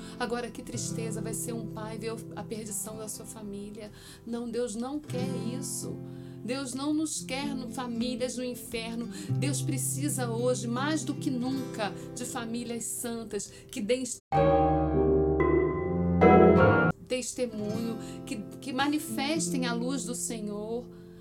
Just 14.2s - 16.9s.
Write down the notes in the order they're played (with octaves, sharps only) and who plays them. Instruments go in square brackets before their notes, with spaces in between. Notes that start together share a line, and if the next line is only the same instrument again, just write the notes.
[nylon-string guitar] D2 D#3 C#5 [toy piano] G5
[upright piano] C3
[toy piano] F#4
[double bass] F2
[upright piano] F#3 G#3 [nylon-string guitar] E4 [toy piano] A#4 D5 F#5
[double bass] G#2 [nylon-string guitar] D3 E3 A#3 [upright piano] C5 C#6 F6